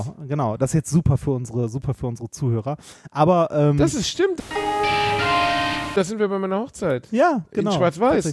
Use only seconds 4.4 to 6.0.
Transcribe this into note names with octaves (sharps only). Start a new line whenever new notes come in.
D#4 G#4
E4 D5
D4 D#4 F5 C6